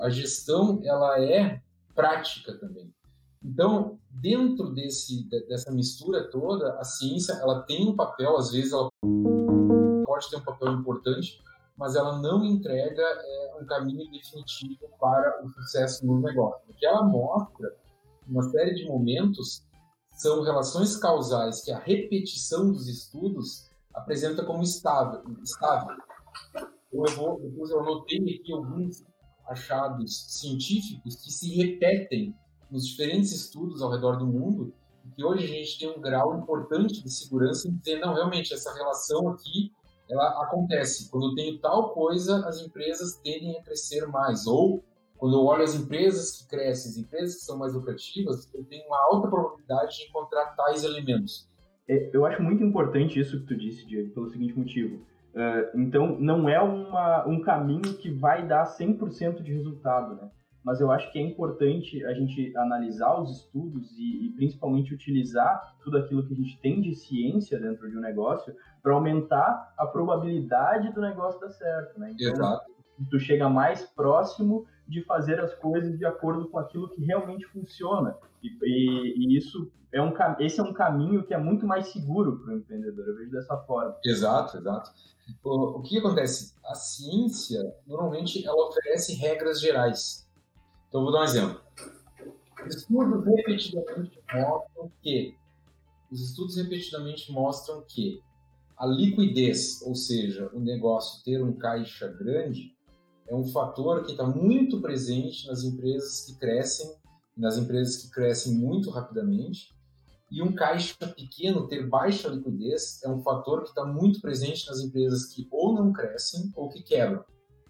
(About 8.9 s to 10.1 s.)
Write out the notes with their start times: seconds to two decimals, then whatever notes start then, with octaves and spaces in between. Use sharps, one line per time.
9.03 G#2
9.25 A#3
9.48 G#2
9.70 A#3